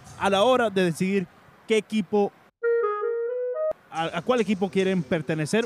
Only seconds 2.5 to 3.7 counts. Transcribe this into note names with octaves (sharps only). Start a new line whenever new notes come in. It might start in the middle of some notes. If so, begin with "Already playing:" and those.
A#4
G#4
A#4
B4
D#5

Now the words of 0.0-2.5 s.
a la hora de decidir qué equipo,